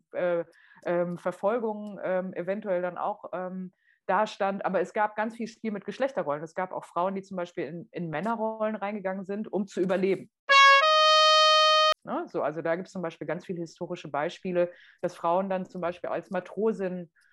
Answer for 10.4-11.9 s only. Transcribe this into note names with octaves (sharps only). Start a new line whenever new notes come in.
C#5
D#5